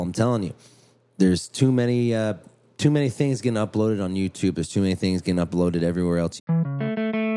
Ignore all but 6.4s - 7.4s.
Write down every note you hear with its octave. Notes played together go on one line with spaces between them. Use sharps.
E3
C#3
A3
A3
A3